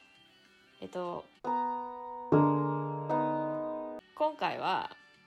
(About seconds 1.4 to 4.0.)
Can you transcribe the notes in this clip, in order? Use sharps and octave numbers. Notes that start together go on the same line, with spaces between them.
B3 A#5
D3 G#3 A#3
B3 D#4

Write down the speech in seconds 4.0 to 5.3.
今回は